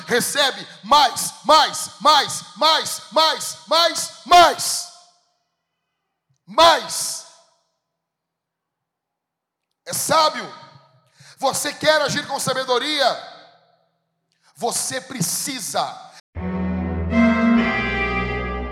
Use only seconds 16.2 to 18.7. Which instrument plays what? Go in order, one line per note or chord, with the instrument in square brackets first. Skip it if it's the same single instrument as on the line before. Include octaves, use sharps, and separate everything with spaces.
[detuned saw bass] E2 [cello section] F#3
[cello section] G#3 C5 E5 [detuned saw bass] A#3
[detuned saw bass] B1 [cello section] G4 G#4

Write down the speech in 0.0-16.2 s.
recebe mais, mais, mais, mais, mais, mais, mais. Mais. É sábio. Você quer agir com sabedoria? Você precisa